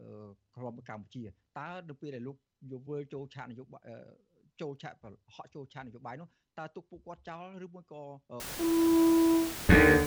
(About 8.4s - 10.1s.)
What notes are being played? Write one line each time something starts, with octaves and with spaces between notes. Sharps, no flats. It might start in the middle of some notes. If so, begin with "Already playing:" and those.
E4
D#2 D3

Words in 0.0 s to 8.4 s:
ឃ្លាំមើលកម្ពុជាតើនៅពេលដែលលោកយល់ចូលឆាកនយោបាយចូលឆាកហក់ចូលឆាកនយោបាយនោះតើទុកពួកគាត់ចោលឬមួយក៏